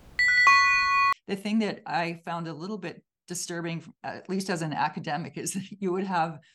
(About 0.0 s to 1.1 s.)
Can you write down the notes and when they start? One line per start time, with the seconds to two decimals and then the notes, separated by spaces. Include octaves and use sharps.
0.19 B6
0.28 F#6
0.38 B6
0.47 C#6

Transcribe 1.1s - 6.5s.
The thing that I found a little bit disturbing, at least as an academic, is you would have